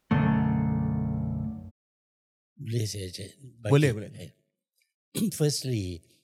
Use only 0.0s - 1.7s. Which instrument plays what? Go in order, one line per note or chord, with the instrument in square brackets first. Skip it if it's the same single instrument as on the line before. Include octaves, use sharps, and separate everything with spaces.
[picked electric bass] B1 F#2 D3 A3